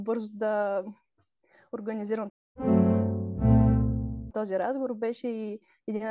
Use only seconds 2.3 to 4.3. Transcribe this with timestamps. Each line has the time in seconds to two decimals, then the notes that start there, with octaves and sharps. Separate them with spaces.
2.61 G2 F#3 A3 C4
3.39 C2 A#2 A3 C4